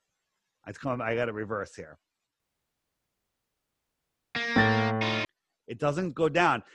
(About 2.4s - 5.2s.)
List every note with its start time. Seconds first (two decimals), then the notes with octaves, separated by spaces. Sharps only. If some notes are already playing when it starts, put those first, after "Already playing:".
4.36 A#3
4.56 A2 A6
5.02 D#4 F4